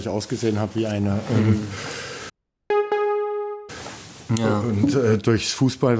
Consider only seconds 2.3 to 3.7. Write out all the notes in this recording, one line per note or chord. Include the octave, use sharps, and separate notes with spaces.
G#4
G#4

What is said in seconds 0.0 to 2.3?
ich ausgesehen habe wie einer. Mhm.